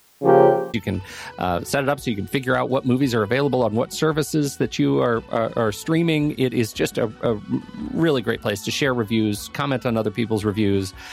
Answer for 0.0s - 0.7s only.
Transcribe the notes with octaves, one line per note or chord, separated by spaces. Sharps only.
C#3 F3 A#3 C#4 G4